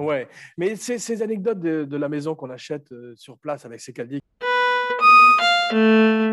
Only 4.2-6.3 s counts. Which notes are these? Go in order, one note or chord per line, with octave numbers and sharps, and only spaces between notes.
B4
D#6
F5
A3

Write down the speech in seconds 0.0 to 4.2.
Ouais, mais ces anecdotes de, de la maison qu'on achète euh, sur place avec ses caldiers